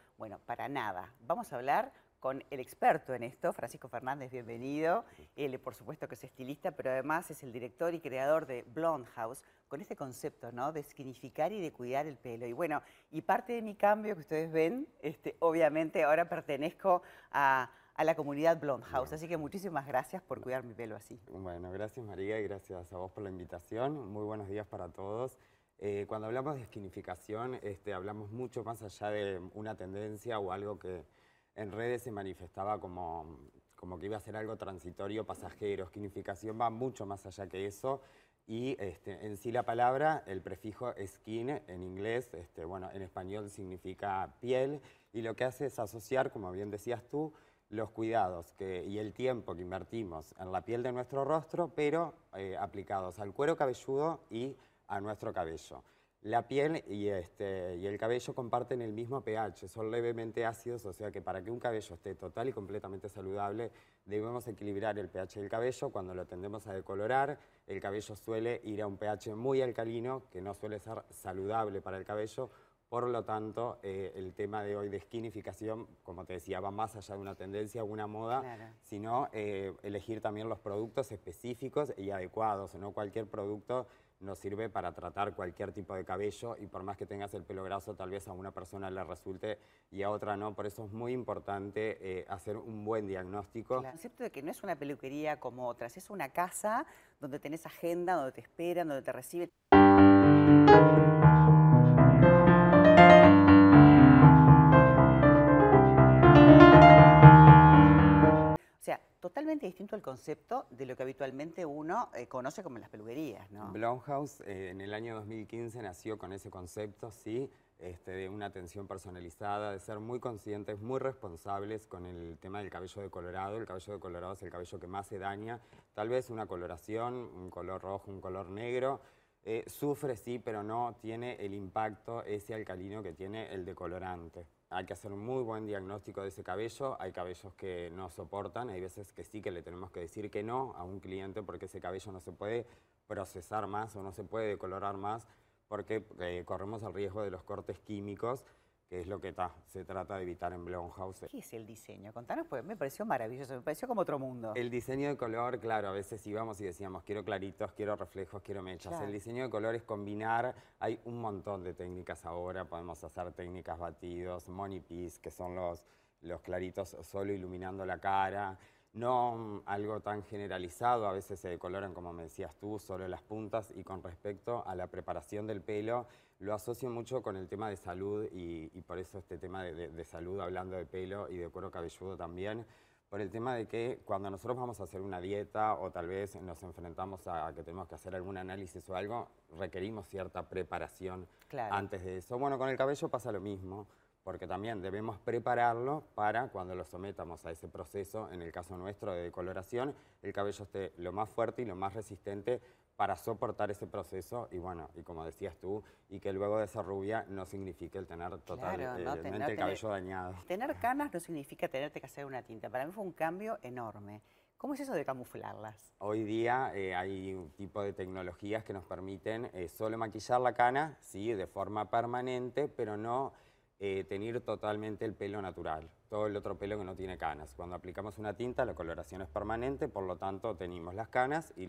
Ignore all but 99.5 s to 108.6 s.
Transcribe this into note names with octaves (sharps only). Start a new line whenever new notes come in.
G2 G4
G2
D3
D3
G#4
D#3 B4
D#3
D#2
D#2
B2
C2
F3 C5
F3
G2 D5
D#5
F3 F5
D#5
G2
G2
D2
C3
D#2
D#2
C2 C5
C2
D3 D5
D5
D3 C5
G#4
C2 G4
C2
D2 F4
D4
D2 D#4
F4
D#2 D#5
F5
D#5
D#2
D#2
D#2
G2
G2
D#3